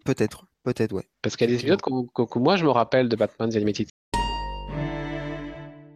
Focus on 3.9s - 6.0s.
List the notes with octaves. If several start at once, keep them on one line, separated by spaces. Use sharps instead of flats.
G1 A#5
D3 E4